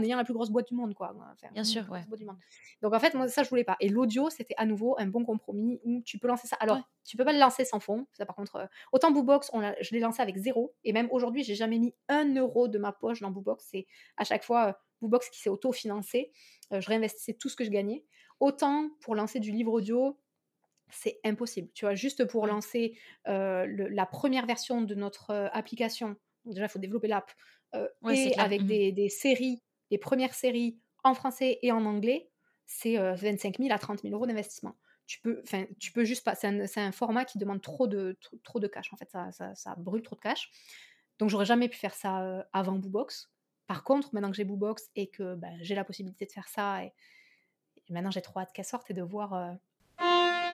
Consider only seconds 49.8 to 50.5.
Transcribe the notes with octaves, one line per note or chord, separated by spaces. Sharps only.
F4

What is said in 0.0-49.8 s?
ayant la plus grosse boîte du monde, quoi. Bien sûr, ouais. Donc en fait, moi, ça, je voulais pas. Et l'audio, c'était à nouveau un bon compromis où tu peux lancer ça. Alors, tu peux pas le lancer sans fond. Ça, par contre, euh, autant Boobox, on je l'ai lancé avec zéro. Et même aujourd'hui, j'ai jamais mis un euro de ma poche dans Boobox. C'est à chaque fois euh, Boobox qui s'est auto-financé. je réinvestissais tout ce que je gagnais. Autant pour lancer du livre audio, c'est impossible. Tu vois, juste pour lancer euh, la première version de notre euh, application, déjà, il faut développer l'app, euh, et avec mmh des, séries, les premières séries en français et en anglais, c'est 25 000 à 30 000 euros d'investissement. Tu peux, tu peux juste pas. C'est un, un, format qui demande trop de, trop, de cash. En fait, ça, ça, ça, brûle trop de cash. Donc, j'aurais jamais pu faire ça avant Boobox. Par contre, maintenant que j'ai Boobox et que bah, j'ai la possibilité de faire ça, et, maintenant j'ai trop hâte qu'elle sorte et de voir